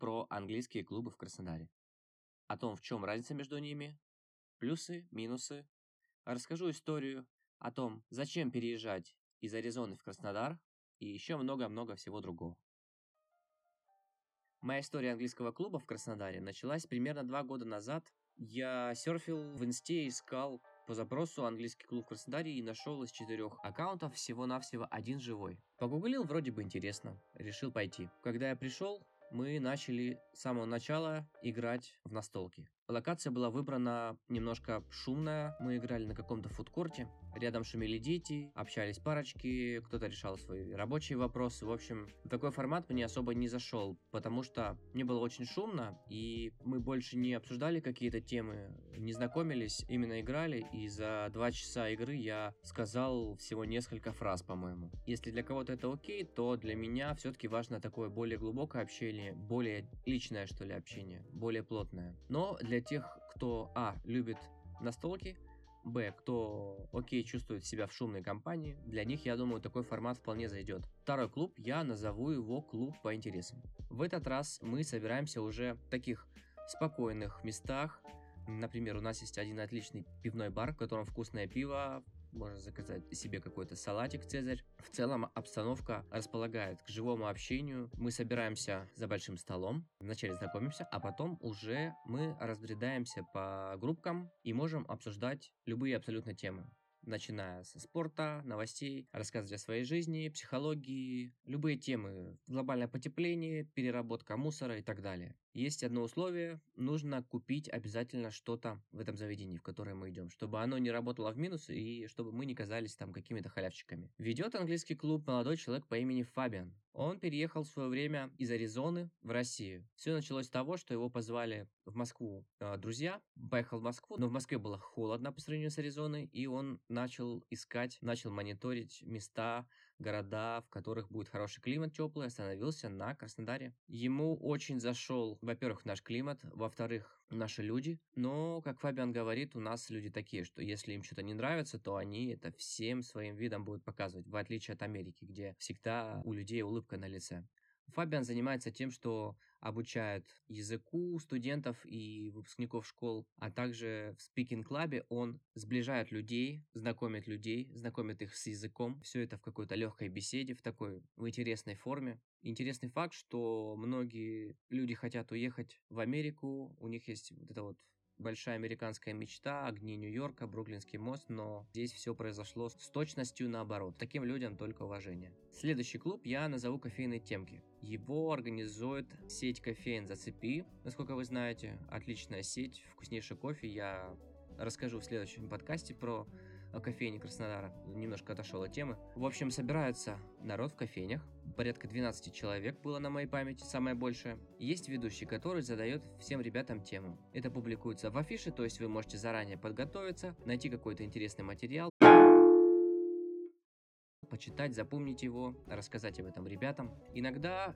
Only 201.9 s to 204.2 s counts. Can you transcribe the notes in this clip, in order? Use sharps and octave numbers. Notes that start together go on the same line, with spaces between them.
D#4 F4 A4 B4 F5 G#5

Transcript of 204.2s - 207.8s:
почитать, запомнить его, рассказать об этом ребятам. Иногда